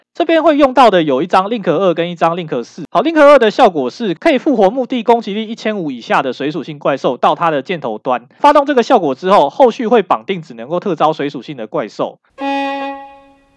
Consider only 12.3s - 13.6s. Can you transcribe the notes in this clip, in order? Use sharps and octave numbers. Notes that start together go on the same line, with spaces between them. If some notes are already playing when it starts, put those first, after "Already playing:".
C#4